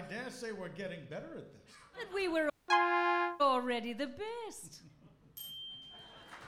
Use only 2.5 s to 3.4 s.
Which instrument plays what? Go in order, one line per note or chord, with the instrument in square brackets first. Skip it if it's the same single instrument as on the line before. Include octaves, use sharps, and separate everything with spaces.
[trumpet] F4 [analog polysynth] G#5 C6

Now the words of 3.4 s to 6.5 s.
already the best.